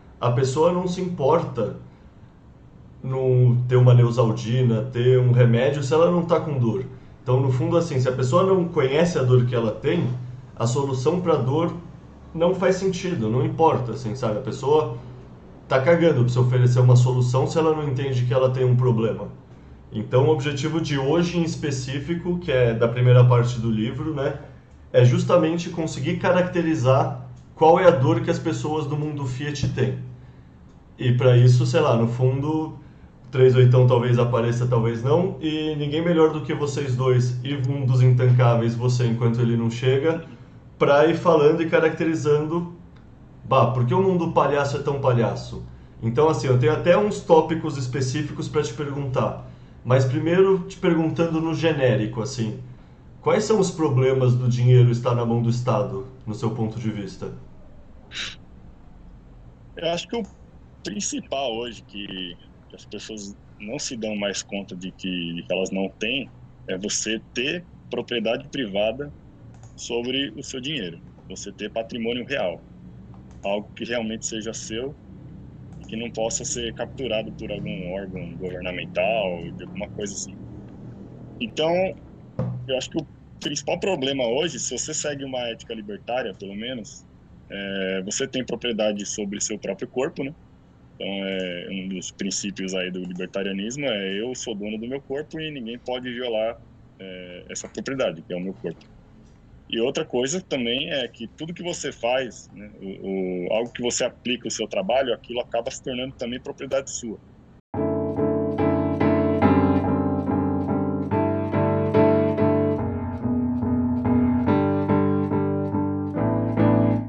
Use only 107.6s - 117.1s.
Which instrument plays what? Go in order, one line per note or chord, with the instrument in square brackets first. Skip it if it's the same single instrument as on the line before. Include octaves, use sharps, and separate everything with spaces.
[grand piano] F#2 D3 A3 E4
F#2 D3 A3 E4
F#2 D3 A3 E4
F#2 D3 A3 E4
F#2 D3 G3 C4
F#2 D3 G3 C4
F#2 D3 G3 C4
F#2 D3 G3 C4
G2 D3 A3 E4
G2 D3 A3 E4
G2 D3 A3 E4
G2 D3 A3 E4
F#1 E2 B2
F#1 E2 B2
F#1 E2 B2
F#1 E2 B2
G2 D3 G3
G2 D3 G3
G2 D3 G3
G2 D3 G3
A1 A2 E3 B3 D4
A1 A2 E3 B3 D4